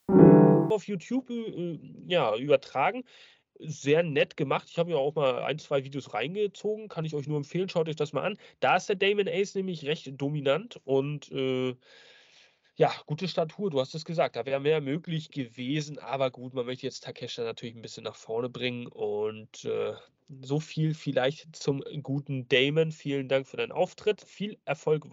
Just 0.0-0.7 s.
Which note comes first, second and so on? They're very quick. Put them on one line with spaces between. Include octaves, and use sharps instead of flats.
G3 F#3 D3 E3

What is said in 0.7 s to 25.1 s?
auf YouTube äh, ja, übertragen. Sehr nett gemacht. Ich habe mir auch mal ein, zwei Videos reingezogen. Kann ich euch nur empfehlen. Schaut euch das mal an. Da ist der Damon Ace nämlich recht dominant und äh, ja, gute Statur, du hast es gesagt, da wäre mehr möglich gewesen, aber gut, man möchte jetzt Takesha natürlich ein bisschen nach vorne bringen und äh, so viel vielleicht zum guten Damon. Vielen Dank für deinen Auftritt, viel Erfolg